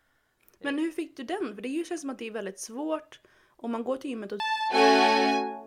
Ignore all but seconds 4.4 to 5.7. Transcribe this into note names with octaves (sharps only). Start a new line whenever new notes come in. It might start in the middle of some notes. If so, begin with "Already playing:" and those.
Already playing: A5
A3 C#4 F#4 A4 G#5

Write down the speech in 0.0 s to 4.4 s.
Men hur fick du den? För det känns som att det är väldigt svårt om man går till gymmet och